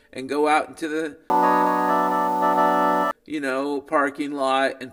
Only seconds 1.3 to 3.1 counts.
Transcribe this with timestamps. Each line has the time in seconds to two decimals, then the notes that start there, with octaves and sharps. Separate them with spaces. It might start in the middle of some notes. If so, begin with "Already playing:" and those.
Already playing: F#3 B3 D4
1.42 C#5 D#5
1.65 C#5 D#5
1.88 D5 E5
2.11 D5 E5
2.41 D5 E5
2.57 D5 E5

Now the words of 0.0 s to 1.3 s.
and go out into the,